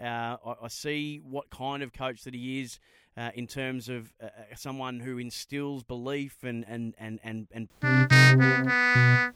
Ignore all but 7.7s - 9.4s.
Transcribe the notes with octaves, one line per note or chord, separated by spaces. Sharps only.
C3 D4
C3 D#4
B3
B3
B2